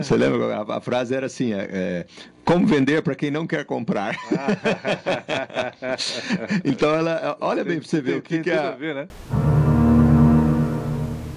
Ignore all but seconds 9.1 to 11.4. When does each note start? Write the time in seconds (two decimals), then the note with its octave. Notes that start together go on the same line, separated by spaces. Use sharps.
9.29 D#2 A#2 D3 A#3 B3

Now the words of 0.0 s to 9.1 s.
Você lembra? A, a frase era assim: é, é como vender para quem não quer comprar. então ela, olha bem para você ver o que, que, é, ver, né?